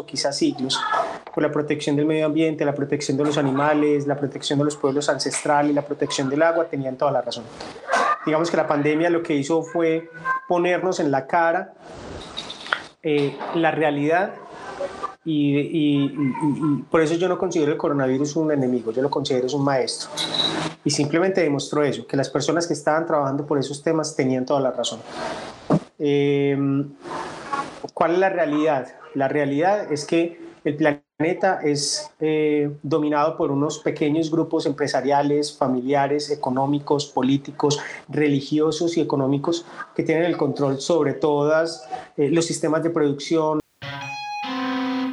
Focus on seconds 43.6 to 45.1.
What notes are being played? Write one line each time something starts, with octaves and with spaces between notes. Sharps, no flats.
C#3
G#5
B3 C4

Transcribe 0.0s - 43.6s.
o quizás siglos por la protección del medio ambiente, la protección de los animales, la protección de los pueblos ancestrales, la protección del agua, tenían toda la razón digamos que la pandemia lo que hizo fue ponernos en la cara eh, la realidad y, y, y, por eso yo no considero el coronavirus un enemigo, yo lo considero un maestro. Y simplemente demostró eso, que las personas que estaban trabajando por esos temas tenían toda la razón. Eh, ¿Cuál es la realidad? La realidad es que el planeta es eh, dominado por unos pequeños grupos empresariales, familiares, económicos, políticos, religiosos y económicos que tienen el control sobre todos eh, los sistemas de producción,